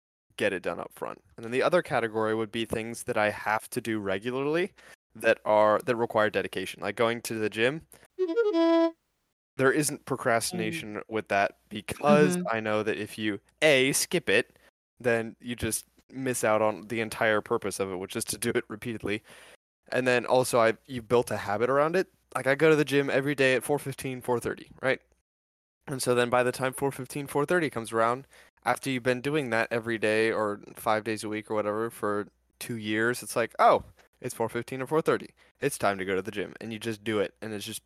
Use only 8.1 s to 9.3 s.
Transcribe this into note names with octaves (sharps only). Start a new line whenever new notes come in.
F#4
E4
A#4
G#4
E4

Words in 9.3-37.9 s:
There isn't procrastination with that because Mhm. I know that if you a skip it, then you just miss out on the entire purpose of it, which is to do it repeatedly. And then also I you built a habit around it. Like I go to the gym every day at 4:15, 4:30, right? And so then by the time 4:15, 4:30 comes around, after you've been doing that every day or 5 days a week or whatever for 2 years, it's like, "Oh, it's 4:15 or 4:30. It's time to go to the gym." And you just do it and it's just